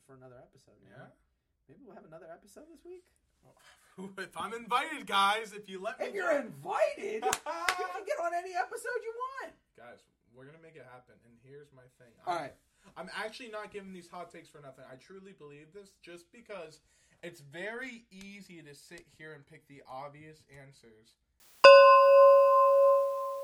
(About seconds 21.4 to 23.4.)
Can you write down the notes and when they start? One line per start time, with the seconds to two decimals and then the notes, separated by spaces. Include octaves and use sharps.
21.64 C#5 C6